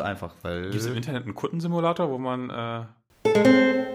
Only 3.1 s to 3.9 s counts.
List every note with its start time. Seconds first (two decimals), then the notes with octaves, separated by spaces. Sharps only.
3.25 A4
3.35 G#3
3.45 C4